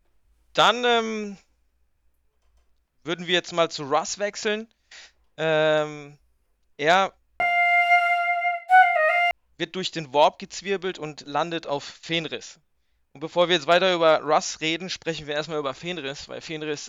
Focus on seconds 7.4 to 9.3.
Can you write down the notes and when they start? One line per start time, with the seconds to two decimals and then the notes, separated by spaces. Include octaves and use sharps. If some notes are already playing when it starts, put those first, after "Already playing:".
Already playing: F5
8.70 F#5
8.82 F5
8.96 D#5
9.09 F5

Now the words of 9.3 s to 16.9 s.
wird durch den Warp gezwirbelt und landet auf Fenris. Und bevor wir jetzt weiter über Russ reden, sprechen wir erstmal über Fenris, weil Fenris